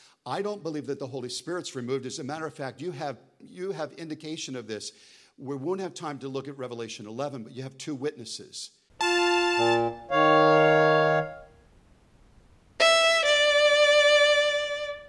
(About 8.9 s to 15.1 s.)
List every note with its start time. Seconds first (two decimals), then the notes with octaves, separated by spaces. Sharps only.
9.01 F4 A5
9.58 A#2
10.11 D#3 C#5 F5
12.80 E5
13.26 D5